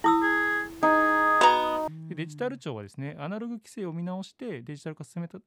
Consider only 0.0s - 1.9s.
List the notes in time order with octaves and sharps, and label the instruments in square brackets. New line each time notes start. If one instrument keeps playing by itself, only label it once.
[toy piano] E4 D#6 E6
[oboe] G#4
[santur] D#4 [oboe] G#4
[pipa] B3 A#5 [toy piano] F#4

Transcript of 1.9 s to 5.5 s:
でデジタル庁はですねアナログ規制を見直してデジタル化進め